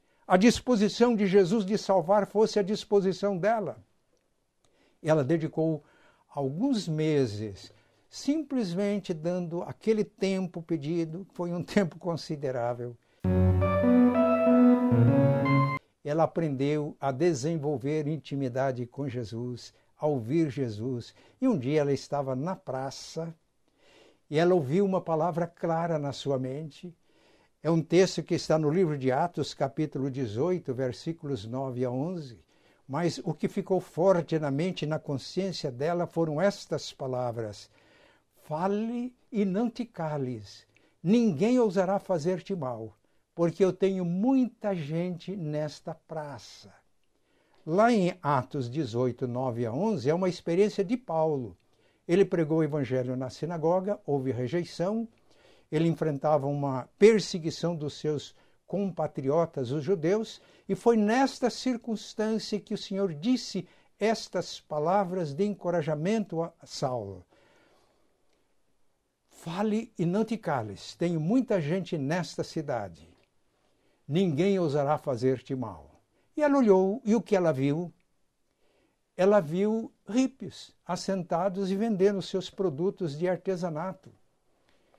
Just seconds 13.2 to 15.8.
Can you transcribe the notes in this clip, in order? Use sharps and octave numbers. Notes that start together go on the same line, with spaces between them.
F#2
D5
B3
E5
B3
A#2
C#3
C6